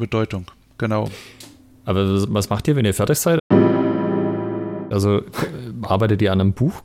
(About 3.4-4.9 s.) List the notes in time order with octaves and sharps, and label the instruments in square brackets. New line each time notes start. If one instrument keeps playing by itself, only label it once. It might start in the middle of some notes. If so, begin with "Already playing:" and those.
[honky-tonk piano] A1 C3 F3 G3 G#3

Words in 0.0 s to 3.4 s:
Bedeutung? Genau. Aber was macht ihr, wenn ihr fertig seid?